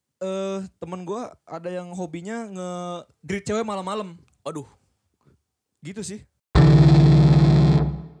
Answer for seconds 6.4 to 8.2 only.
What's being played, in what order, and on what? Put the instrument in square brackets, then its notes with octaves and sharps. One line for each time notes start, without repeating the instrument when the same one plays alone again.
[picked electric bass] C2 D3 E3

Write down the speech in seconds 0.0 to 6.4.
eh temen gua ada yang hobinya nge-greet cewek malam-malam. Aduh. Gitu sih.